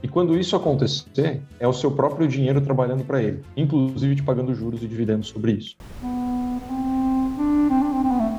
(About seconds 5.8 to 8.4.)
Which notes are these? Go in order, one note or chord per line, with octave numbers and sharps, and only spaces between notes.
B3
B3
C4
D4
C4
D4
C4
C4
B3
A3